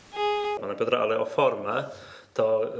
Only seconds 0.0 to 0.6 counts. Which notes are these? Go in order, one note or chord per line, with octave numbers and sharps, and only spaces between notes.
G#4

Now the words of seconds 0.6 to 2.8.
pana Piotra, ale o formę, to